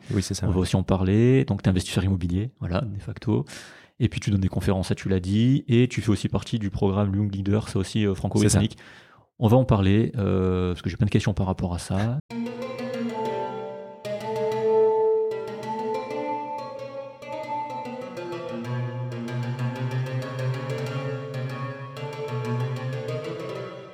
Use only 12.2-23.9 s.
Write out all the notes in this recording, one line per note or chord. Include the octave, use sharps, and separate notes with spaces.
A#3
B3
C4
B3
A#3
A3
G3
G#3
A3
G#3
A3
G3
G#3
A3
B3
C4
D4
C#4
C#4
D4
D#4
D4
C4
B3
F#3
F3
E3
A#2
B2
A#2
B2
C3
B2
C3
C3
C3
C#3
C3
C#3
D3
C3
C#3
C3
C#3
D3
D3
B2
B2
C3
C3
D3
D#3
E3
F#3
G3
F#3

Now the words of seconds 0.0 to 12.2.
Oui, c'est ça. On va aussi en parler. Donc tu es investisseur immobilier, voilà, de facto. Et puis tu donnes des conférences, ça tu l'as dit, et tu fais aussi partie du programme Young Leader, c'est aussi euh, franco-britannique. On va en parler, euh, parce que j'ai plein de questions par rapport à ça.